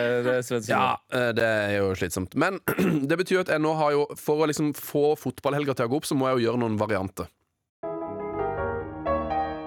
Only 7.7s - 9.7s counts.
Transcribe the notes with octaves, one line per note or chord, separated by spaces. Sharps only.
E3 E4 G#4
E4 G#4
G2
E4 G#4
G1 G#4
G4 A#4
D#2 A#4 C#5
D#3
D#2 C#5 E5
D#3 D#5 G5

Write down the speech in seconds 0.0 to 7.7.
det er. Ja, eh, det er jo slitsomt. Men det betyr at jeg nå har jo For å liksom få fotballhelga til å gå opp, så må jeg jo gjøre noen varianter.